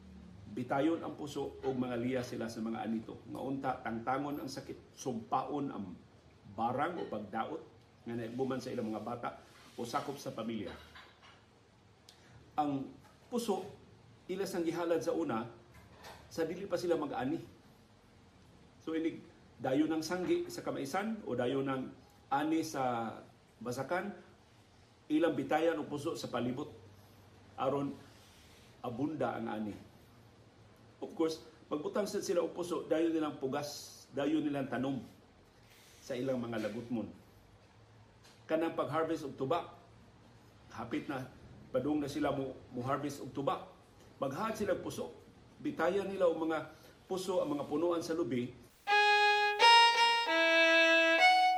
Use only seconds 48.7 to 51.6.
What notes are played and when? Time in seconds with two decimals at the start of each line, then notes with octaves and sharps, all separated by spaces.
48.88 G#4
49.60 A#4
49.96 A#4
50.28 E4
51.20 F#5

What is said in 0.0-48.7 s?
bitayon ang puso o mga liya sila sa mga anito. Nga unta, tangtangon ang sakit, sumpaon ang barang o pagdaot nga naigbuman sa ilang mga bata o sakop sa pamilya. Ang puso ilas ang gihalad sa una sa dili pa sila mag-ani. So inig dayo ng sanggi sa kamaisan o dayo ng ani sa basakan ilang bitayan o puso sa palibot aron abunda ang ani. Of course, magbutang sad sila og puso, dayon nilang pugas, dayon nilang tanom sa ilang mga lagutmon. Kanang pag-harvest og tuba, hapit na padung na sila mo, mo harvest og tuba. Maghahat sila puso. Bitayan nila og mga puso ang mga punuan sa lubi